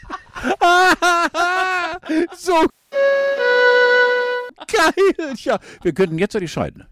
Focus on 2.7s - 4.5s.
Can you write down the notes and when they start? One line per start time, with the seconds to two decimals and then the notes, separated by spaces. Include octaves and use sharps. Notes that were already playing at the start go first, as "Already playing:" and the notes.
2.94 C#5
3.42 B4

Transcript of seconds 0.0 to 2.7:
so